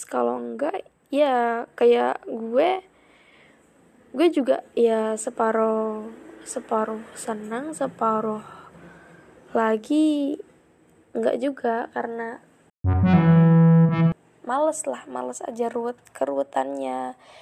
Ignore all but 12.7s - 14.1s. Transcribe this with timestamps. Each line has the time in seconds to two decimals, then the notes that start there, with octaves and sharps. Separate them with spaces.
12.84 F#2
13.03 F#3
13.13 E3
13.89 E3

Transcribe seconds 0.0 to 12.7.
Kalau enggak ya kayak gue gue juga ya separuh separuh senang separuh lagi nggak juga karena